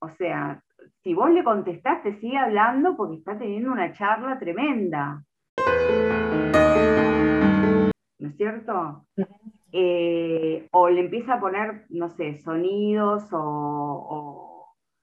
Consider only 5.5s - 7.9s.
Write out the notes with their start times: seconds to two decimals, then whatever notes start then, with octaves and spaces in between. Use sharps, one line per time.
5.58 C5
5.67 E2 B4
5.89 A3
6.10 E2
6.32 D#3
6.54 D#2 D#5
6.75 A3
6.97 D#2
7.19 D#3
7.41 G2
7.63 A3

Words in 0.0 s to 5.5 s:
O sea, si vos le contestaste, sigue hablando porque está teniendo una charla tremenda,